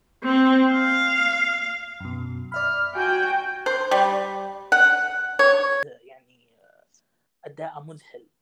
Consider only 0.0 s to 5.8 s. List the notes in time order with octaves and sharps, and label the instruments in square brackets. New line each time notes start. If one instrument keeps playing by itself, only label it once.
[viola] C4
F5
[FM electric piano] F#2 B2
[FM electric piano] D5 E5 B5 [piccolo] F6
[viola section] F#4 G5 [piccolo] G#5
[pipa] C5
G3
F#5
C#5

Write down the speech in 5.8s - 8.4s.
يعني آه، أداءه مذهل